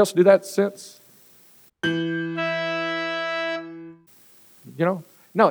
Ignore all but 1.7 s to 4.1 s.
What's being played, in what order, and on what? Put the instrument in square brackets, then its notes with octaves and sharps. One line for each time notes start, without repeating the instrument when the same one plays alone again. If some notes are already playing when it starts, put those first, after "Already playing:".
[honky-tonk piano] E3 G6 F#7
[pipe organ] E4 E5